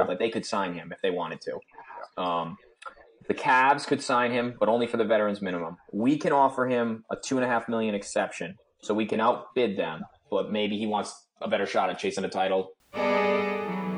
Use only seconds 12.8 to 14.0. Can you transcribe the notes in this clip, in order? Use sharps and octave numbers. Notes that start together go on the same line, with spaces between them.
G3 B3 G#4 A4 D5 D#5
E3 F#3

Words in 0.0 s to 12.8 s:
that they could sign him if they wanted to. Um, the Cavs could sign him, but only for the veterans minimum. We can offer him a two and a half million exception, so we can outbid them. But maybe he wants a better shot at chasing a title.